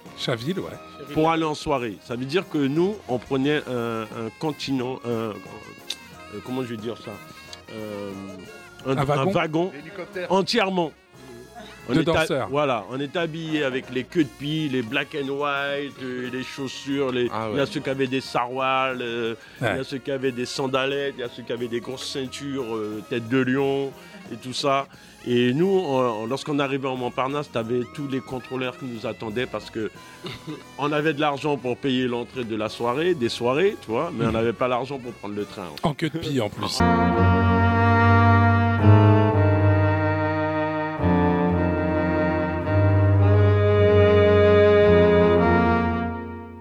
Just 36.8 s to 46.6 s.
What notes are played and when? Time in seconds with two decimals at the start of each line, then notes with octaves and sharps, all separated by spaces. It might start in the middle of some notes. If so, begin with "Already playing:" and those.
Already playing: F2 A#3
37.15 F#2 A#3
37.70 G2
38.79 G#2 A3
39.35 G2 D#3
40.99 F2 D3
41.55 F2 D#3
42.64 G2 D#3
43.19 G#3
43.74 F#2
44.84 F2
45.39 A#3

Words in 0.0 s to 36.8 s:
Chaville, ouais. pour aller en soirée. Ça veut dire que nous, on prenait un, un continent, un- euh, comment je vais dire ça, Euh, Un wagon entièrement. On De danseurs. Voilà, on est habillé avec les queues de pie, les black and white, euh, les chaussures, les, Ah ouais. il y a ceux qui avaient des sarouals, euh, il y a ceux qui avaient des sandalettes, il y a ceux qui avaient des grosses ceintures, euh, tête de lion et tout ça. Et nous, on- lorsqu'on arrivait en Montparnasse, t'avais tous les contrôleurs qui nous attendaient parce que on avait de l'argent pour payer l'entrée de la soirée, des soirées, tu vois, mais on n'avait pas l'argent pour prendre le train. en fait. En queue de pie en plus.